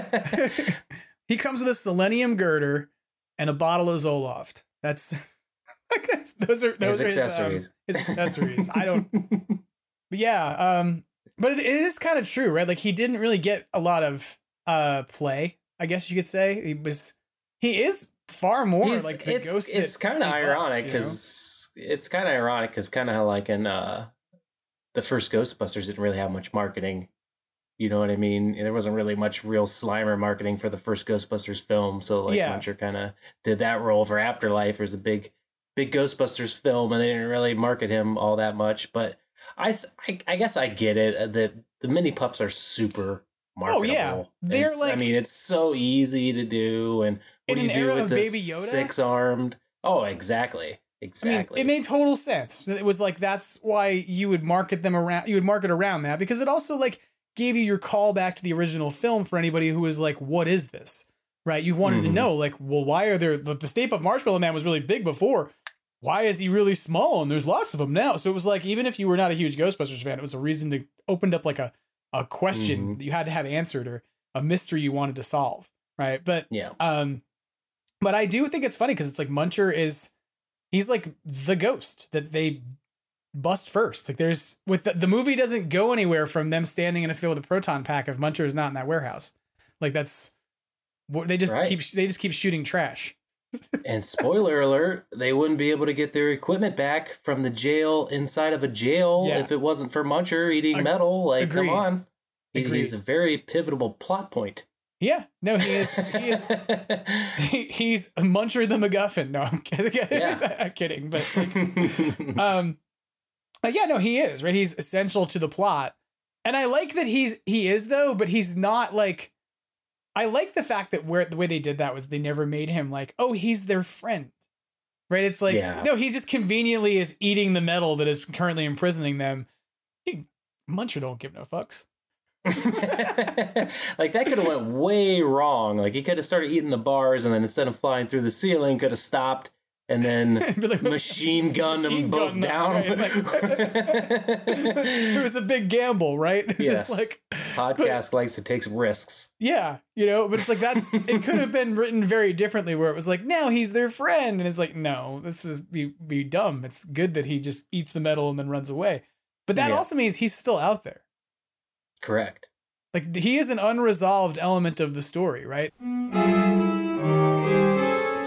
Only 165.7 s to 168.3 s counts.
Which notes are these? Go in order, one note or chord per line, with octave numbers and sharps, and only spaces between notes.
B3
F#3 G3 F4 G#4 A4 E5
E4
D#3 E3 G4 C#5
G3 G4 G#4 C5
C#4 G#4 A4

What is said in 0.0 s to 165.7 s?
he comes with a selenium girder and a bottle of Zoloft. That's, that's those are those His are accessories. His, um, his accessories. I don't. But yeah, um, but it, it is kind of true, right? Like he didn't really get a lot of uh play. I guess you could say he was. He is far more He's- like the it's ghost. it's kind of ironic you know? because it's kind of ironic because kind of like in uh the first Ghostbusters didn't really have much marketing. You know what I mean? There wasn't really much real Slimer marketing for the first Ghostbusters film, so like Yeah. Muncher kind of did that role for Afterlife. There's a big, big Ghostbusters film, and they didn't really market him all that much. But I, I guess I get it. Uh, The the mini puffs are super marketable. Oh, yeah. They're It's- I mean, it's so easy to do, and what do you do with of this Baby Yoda? six armed? Oh, exactly, I mean, exactly. it made total sense. It was like that's why you would market them around. You would market around that because it also like gave you your call back to the original film for anybody who was like, "What is this?" Right? You wanted to Mhm. know, like, well, why are there the, the Stay Puft Marshmallow Man was really big before? Why is he really small? And there's lots of them now. So it was like, even if you were not a huge Ghostbusters fan, it was a reason to opened up like a a question Mhm. that you had to have answered or a mystery you wanted to solve. Right? But yeah, um, but I do think it's funny because it's like Muncher is he's like the ghost that they bust first. Like there's with the, the movie doesn't go anywhere from them standing in a field with a proton pack if Muncher is not in that warehouse. Like that's what they just Right. keep they just keep shooting trash. and spoiler alert, they wouldn't be able to get their equipment back from the jail inside of a jail Yeah. if it wasn't for Muncher eating Ag- metal. Like, agreed. come on, he's, he's a very pivotal plot point. Yeah, no, he is he is he, he's Muncher the MacGuffin. No, I'm kidding. Yeah. I'm kidding, but like, um, but yeah, no, he is right. He's essential to the plot, and I like that he's he is though, but he's not like. I like the fact that where the way they did that was they never made him like, oh, he's their friend, right? It's like Yeah. no, he just conveniently is eating the metal that is currently imprisoning them. He, Muncher don't give no fucks. like that could have went way wrong. Like he could have started eating the bars, and then instead of flying through the ceiling, could have stopped and then like, machine gunned them both them, down. right? Like- it was a big gamble, right? It's Yes. just like Podcast likes to take some risks. Yeah, you know, but it's like that's it could have been written very differently where it was like, now he's their friend. And it's like, no, this was be be dumb. It's good that he just eats the metal and then runs away. But that Yeah. also means he's still out there. Correct. Like he is an unresolved element of the story, right?